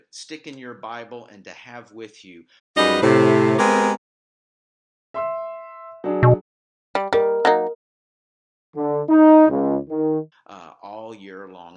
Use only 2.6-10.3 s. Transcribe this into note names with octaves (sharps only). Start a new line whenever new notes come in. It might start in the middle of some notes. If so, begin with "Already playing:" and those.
F#2 G3 G#3 D#4 B4 D#5
A2 C3
G#3 B3 C4 G4 A#4
E5 C6 E6
F#3 D4 G#4
B2
G3
G3 A#4 D#5
F#3 A#3 D#4
D3
D#4
C#2
D#3